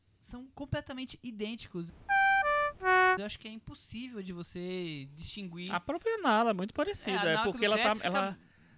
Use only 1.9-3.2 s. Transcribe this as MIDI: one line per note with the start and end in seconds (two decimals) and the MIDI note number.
2.10 2.40 79
2.43 2.67 74
2.83 3.13 66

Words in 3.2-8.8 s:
Eu acho que é impossível de você distinguir. A própria Nala é muito parecida, é, Nala, porque ela tá. Ela...